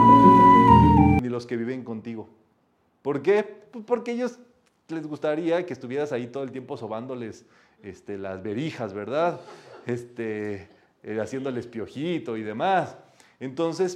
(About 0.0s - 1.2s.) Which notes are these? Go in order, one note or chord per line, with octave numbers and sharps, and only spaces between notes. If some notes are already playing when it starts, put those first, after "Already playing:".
Already playing: A#1 B5
C#4
F#3
C#4
A#2
E1 A#5
D3
D3 G5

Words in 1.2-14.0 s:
ni los que viven contigo. ¿Por qué? Pues porque ellos les gustaría que estuvieras ahí todo el tiempo sobándoles este, las verijas, ¿verdad? Este, eh, haciéndoles piojito y demás. Entonces,